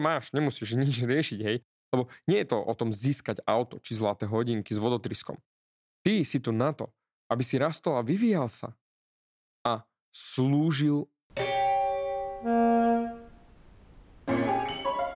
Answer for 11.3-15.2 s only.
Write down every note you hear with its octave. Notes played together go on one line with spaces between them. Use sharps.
G4 C#5
A#3
G#1 A#2 C#4 C#7
G4 G#4 G#5
C#7 F#7
C#5 B5
F5